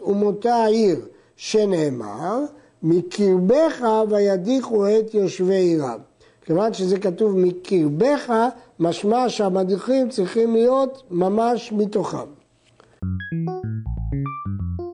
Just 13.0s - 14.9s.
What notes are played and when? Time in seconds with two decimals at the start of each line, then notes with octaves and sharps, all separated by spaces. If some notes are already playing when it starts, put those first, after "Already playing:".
13.02 F#2
13.20 G#6
13.32 E3
13.47 F#4
13.63 A2
13.86 A#1
13.97 A1
14.12 C#3
14.26 D6
14.46 G2
14.60 F2
14.79 F4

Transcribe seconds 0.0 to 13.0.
ומאותה העיר, שנאמר, מקרבך וידיחו את יושבי עירם. כיוון שזה כתוב מקרבך, משמע שהמדיחים צריכים להיות ממש מתוכם.